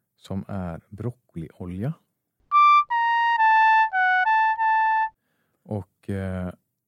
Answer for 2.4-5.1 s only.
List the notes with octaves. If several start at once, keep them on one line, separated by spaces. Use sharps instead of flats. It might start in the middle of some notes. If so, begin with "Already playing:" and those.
D6
A#5
A5
F#5
A5
A5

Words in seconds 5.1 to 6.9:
Och eh,